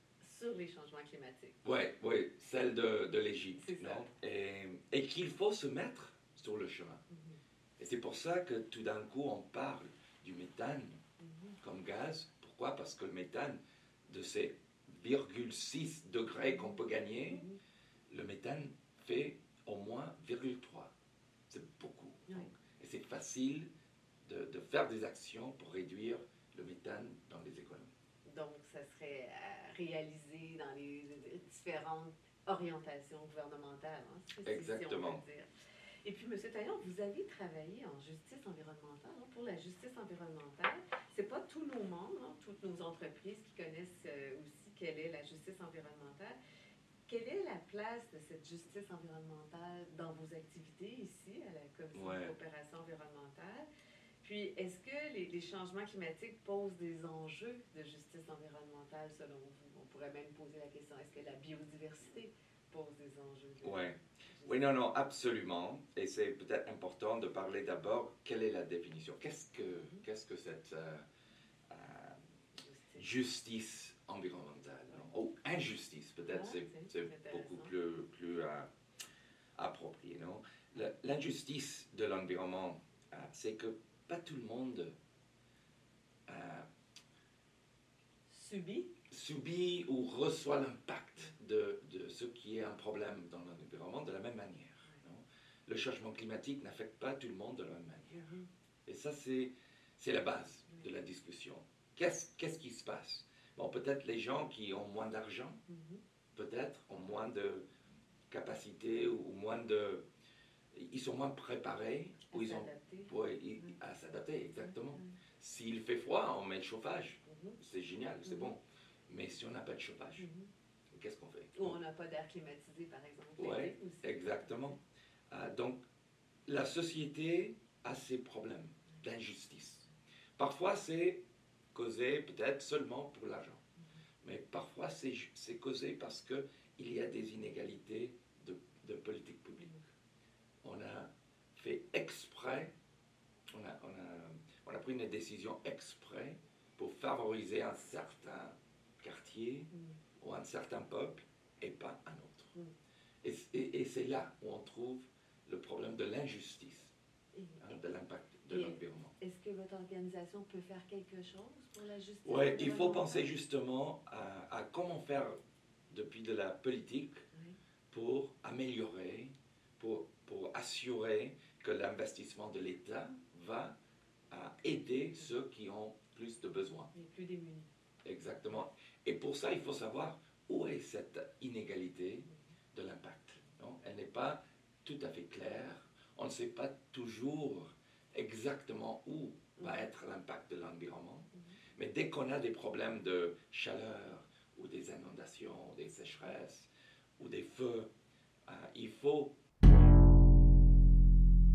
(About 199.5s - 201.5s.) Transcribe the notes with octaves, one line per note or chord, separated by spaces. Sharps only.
F1 A#1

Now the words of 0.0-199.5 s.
sur les changements climatiques. Oui, oui, celle de, de l'Égypte. Et, et qu'il faut se mettre sur le chemin. Et c'est pour ça que tout d'un coup, on parle du méthane mm-hmm. comme gaz. Pourquoi? Parce que le méthane, de ces 0,6 degrés qu'on peut gagner, mm-hmm le méthane fait au moins 0,3. C'est beaucoup. et c'est facile de, de, faire des actions pour réduire le méthane dans les économies. Donc, ça serait réalisé dans les différentes orientations gouvernementales. Hein, Exactement. Et puis, M. Taillon, vous avez travaillé en justice environnementale. Hein, pour la justice environnementale, ce n'est pas tous nos membres, hein, toutes nos entreprises qui connaissent euh, aussi quelle est la justice environnementale. Quelle est la place de cette justice environnementale dans vos activités ici à la Commission de coopération environnementale? Puis, est-ce que les, changements climatiques posent des enjeux de justice environnementale selon vous? On pourrait même poser la question, est-ce que la biodiversité pose des enjeux? Oui. Oui, non, non, absolument. Et c'est peut-être important de parler d'abord, quelle est la définition? Qu'est-ce que, mm-hmm. qu'est-ce que cette euh, euh, justice environnementale, ou injustice, peut-être c'est beaucoup plus, plus euh, approprié. Non? L'injustice de l'environnement, c'est que pas tout le monde subit. Subit ou reçoit l'impact de, de, ce qui est un problème dans l'environnement de la même manière. Non? Le changement climatique n'affecte pas tout le monde de la même manière. Mm-hmm. Et ça, c'est la base de la discussion. Qu'est-ce qui se passe? Bon, peut-être les gens qui ont moins d'argent, mhm. peut-être ont moins de capacité ou moins de... Ils sont moins préparés. À ou ils ont, ouais, À s'adapter, exactement. S'il fait froid, on met le chauffage. C'est génial, c'est bon. Mais si on n'a pas de chauffage, qu'est-ce qu'on fait? Ou on n'a pas d'air climatisé, par exemple. Oui, exactement. Euh, donc, la société a ses problèmes d'injustice. Parfois, c'est causé peut-être seulement pour l'argent. Mais parfois, c'est causé parce qu'il y a des inégalités de, de, politique publique. On a fait exprès, on a, on, a, on a, pris une décision exprès pour favoriser un certain quartier ou un certain peuple et pas un autre. Et, et, c'est là où on trouve le problème de l'injustice, hein, de l'impact de l'environnement. Est-ce que votre organisation peut faire quelque chose pour la justice Oui, il faut penser justement à, comment faire depuis de la politique pour améliorer, pour, pour assurer que l'investissement de l'État va à aider ceux qui ont plus de besoins. Les plus démunis. Exactement. Et pour ça, il faut savoir où est cette inégalité de l'impact. Elle n'est pas tout à fait claire. On ne sait pas toujours exactement où va mhm. être l'impact de l'environnement. Mhm. Mais dès qu'on a des problèmes de chaleur ou des inondations, des sécheresses ou des feux, euh, il faut